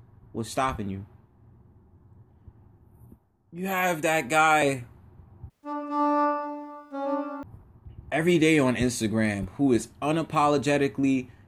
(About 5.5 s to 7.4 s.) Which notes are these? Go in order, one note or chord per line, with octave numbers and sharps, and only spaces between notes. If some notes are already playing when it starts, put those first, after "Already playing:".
D4
D4
C#4
D4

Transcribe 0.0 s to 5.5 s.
what's stopping you? you have that guy